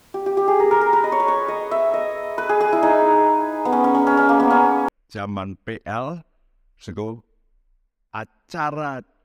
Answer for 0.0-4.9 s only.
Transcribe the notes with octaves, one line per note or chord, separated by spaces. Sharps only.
G4
G4
G4
G#4
A#4
A#4
A#4
B4
D#5
C#5
B4
C#5
D#5
E5
D#5
B4
G#4
G#4
E4
D#4
B3
C#4
C#4
C#4
C#4
C#4
A#3
B3
C#4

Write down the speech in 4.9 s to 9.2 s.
zaman PL, suku, acara